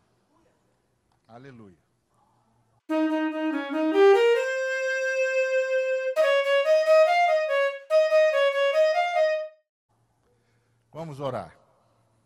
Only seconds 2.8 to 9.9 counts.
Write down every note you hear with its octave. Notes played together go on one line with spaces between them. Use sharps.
D#4
D#4
D#4
C#4
D#4
G4
A#4
C5
D#5
C#5
C#5
D#5
D#5
F5
D#5
C#5
D#5
D#5
C#5
C#5
D#5
F5
D#5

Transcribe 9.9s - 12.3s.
Vamos orar.